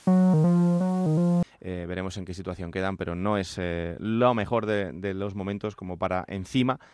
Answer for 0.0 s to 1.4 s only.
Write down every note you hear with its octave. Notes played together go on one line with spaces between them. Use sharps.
F#3
D#3
F3
F#3
D#3
F3